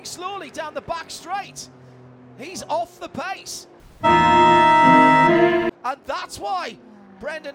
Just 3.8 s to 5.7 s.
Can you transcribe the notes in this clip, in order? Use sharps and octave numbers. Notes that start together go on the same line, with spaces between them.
E2 A#2 D#4 F4 E5
D#3 C4
A#3 E4 F4